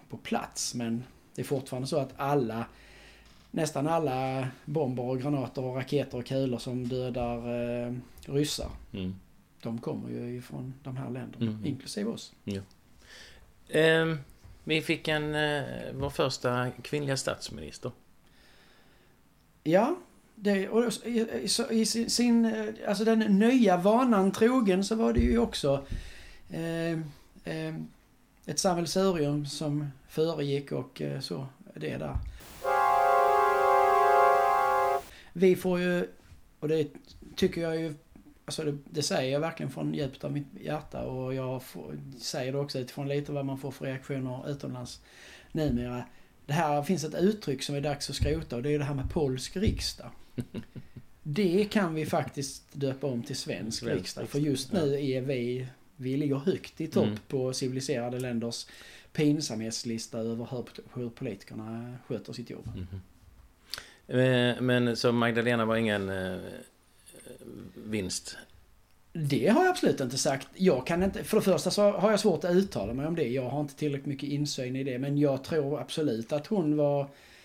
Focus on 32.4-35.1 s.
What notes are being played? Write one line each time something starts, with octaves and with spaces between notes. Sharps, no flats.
G4 G#4 C5 C#5 F5